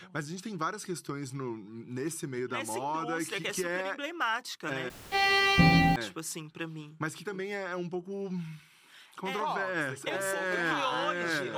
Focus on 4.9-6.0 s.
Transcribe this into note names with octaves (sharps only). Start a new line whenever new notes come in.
G4
E1 E3 C#4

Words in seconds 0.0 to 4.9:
Mas a gente tem várias questões no, nesse meio da Nessa moda que, que, é que super é. emblemática, né?